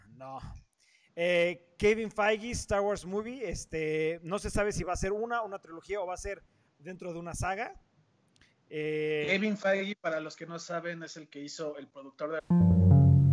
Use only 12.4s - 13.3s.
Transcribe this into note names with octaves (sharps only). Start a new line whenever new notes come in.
F3
G2
F#2
F#2
C#3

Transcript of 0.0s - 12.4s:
No. Eh, Kevin Feige, Star Wars Movie. Este, no se sabe si va a ser una, una trilogía o va a ser dentro de una saga. Eh, Kevin Feige, para los que no saben, es el que hizo el productor de